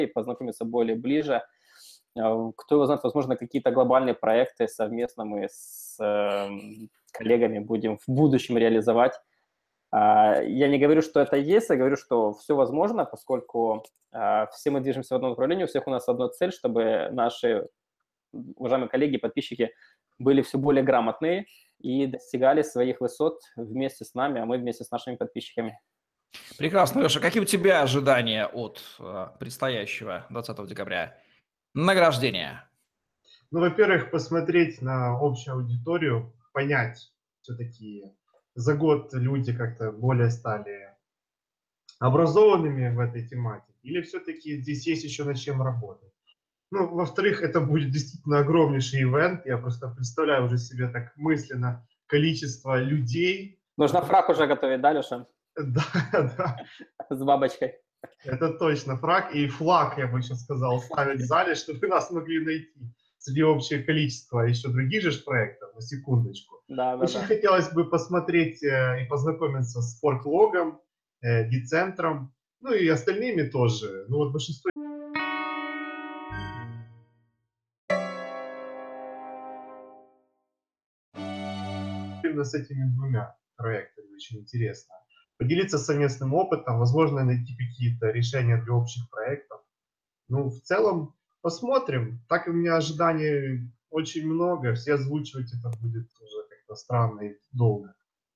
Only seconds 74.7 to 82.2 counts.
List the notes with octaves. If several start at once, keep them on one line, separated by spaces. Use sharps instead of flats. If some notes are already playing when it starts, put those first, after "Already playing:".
D4
D#4 F#4
G#1 G2 G6
A#2
G#2 C3 F#3 C4 C#5 D5 E5 B6
G2 D4 E5 F#5